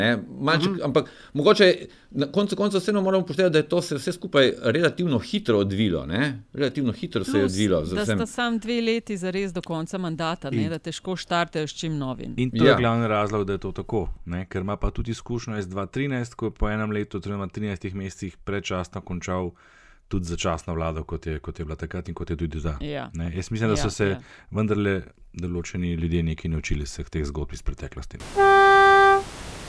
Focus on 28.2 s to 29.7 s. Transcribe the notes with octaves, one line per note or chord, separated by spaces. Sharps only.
G4